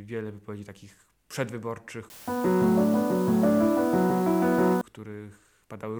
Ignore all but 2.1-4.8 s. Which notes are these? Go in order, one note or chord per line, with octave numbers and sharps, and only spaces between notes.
B3
F#3
A2
D4
B3
F#3
A2
D4
E4
B3
F#3
F#3
E4
B3
F#3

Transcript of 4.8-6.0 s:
których padały